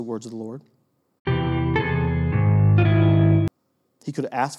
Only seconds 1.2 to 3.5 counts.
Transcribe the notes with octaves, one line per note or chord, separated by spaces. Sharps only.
E2 C3 E3 G4
A4
E2 C3 G#4
G#2 D#3
F4
G#2 D#3 E4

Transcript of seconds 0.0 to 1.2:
the words of the Lord.